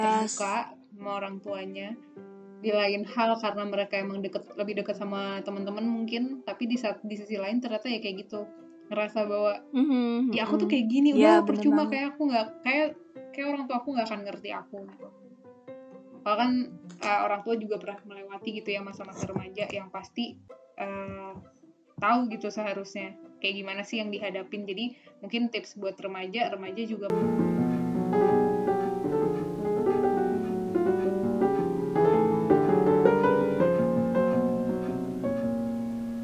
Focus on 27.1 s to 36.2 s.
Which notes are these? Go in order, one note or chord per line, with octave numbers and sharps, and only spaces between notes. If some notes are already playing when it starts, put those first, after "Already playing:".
Already playing: F3 G#3 A4
A#2
F3
B2
B2
F#3
G3 G#4
G4
B2 G#4
B2
F#3 G4
F#3
D3
A4
F3 G#4
F3
G#3
G#4
B2 A4
G4
G#4
B2
G4
F#3 F#4
A2
F#3
A2
F4
G3 F#4
G3
A#2
C#3 G4
F3
C#3
E3 G#4
A4
A2 G#4
E3
D3 G4
F#3 G#4
D3 A4
G3 A#4
C#3 B4
C#3
F3 C5
A#2
A#2
F#3 C5
B2
B2
F#3
C3
C3
A#2 C#5
A#2